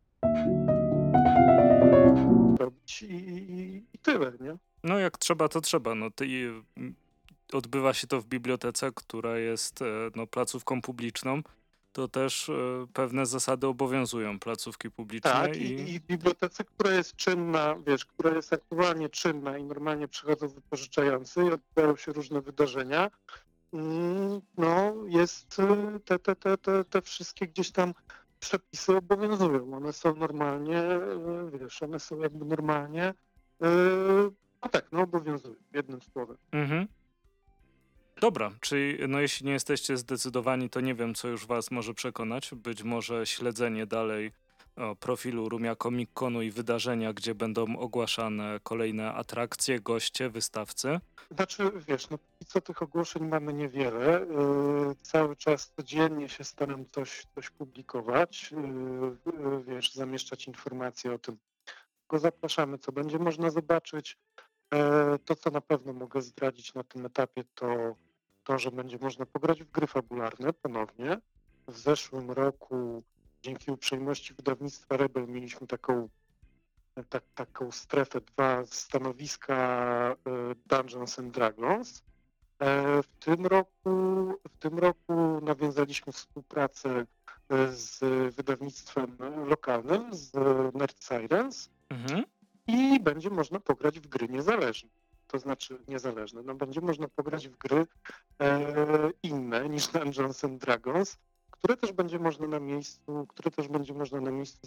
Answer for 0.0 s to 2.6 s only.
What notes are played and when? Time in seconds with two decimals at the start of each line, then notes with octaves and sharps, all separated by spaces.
0.23 D#2 E5
0.45 D3 F#3
0.68 D#2 D#5
0.91 D3 F#3
1.13 E2 F#5
1.25 F#5
1.36 C3 F3 F5
1.48 E5
1.58 E2 D5
1.70 D#5
1.81 C3 F3 D5
1.93 C#5
2.04 C2
2.27 A#2 F#3 A#3